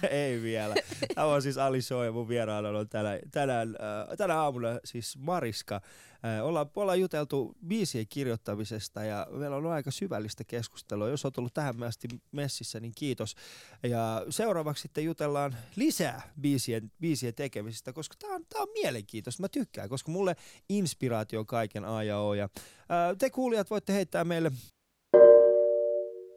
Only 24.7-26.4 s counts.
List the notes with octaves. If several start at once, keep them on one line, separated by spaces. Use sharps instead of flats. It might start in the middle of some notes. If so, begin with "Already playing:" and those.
F#4 A#4 D5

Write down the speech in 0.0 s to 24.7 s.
ei vielä. Tämä on siis Ali Show ja mun vieraana on tänään, tänään, äh, tänään aamulla siis Mariska. Äh, ollaan, ollaan juteltu biisien kirjoittamisesta ja meillä on aika syvällistä keskustelua. Jos olet ollut tähän asti messissä, niin kiitos. Ja seuraavaksi sitten jutellaan lisää biisien, biisien tekemisestä, koska tämä on, on mielenkiintoista. Mä tykkään, koska mulle inspiraatio on kaiken A ja O. Ja, ää, te kuulijat voitte heittää meille